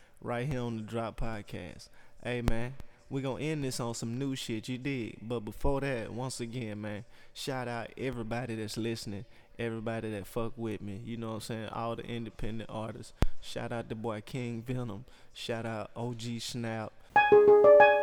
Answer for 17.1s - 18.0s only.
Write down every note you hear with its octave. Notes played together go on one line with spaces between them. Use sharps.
G#5
G#4
G#4
D5
G#5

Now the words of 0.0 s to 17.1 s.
Right here on the Drop Podcast. Hey, man. we going to end this on some new shit, you dig? But before that, once again, man, shout out everybody that's listening. Everybody that fuck with me. You know what I'm saying? All the independent artists. Shout out the boy King Venom. Shout out OG Snap.